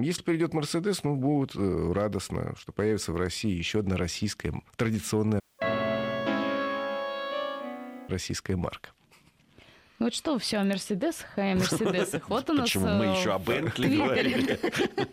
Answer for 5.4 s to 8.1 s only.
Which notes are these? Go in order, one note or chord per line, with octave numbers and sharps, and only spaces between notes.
A#1 F#2 A2 C3 C#5 E5 B6
G#3 C4 C#4 E4
D5
B3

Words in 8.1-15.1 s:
российская марка. Ну вот что, все о Мерседесах, о Мерседесах. Вот у нас Почему мы еще о Бентли говорили?